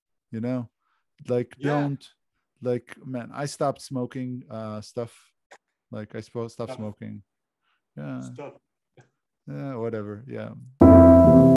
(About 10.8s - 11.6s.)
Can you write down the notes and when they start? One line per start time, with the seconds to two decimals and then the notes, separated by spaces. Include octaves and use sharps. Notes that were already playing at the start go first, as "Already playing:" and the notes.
10.81 F2 E4
11.24 C3 E3